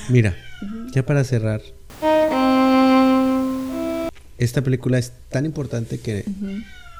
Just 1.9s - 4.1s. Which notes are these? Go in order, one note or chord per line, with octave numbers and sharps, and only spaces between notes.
D#4
C4
E4